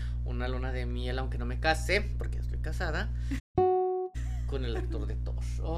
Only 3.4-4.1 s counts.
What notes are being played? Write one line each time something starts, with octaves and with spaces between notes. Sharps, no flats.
F#4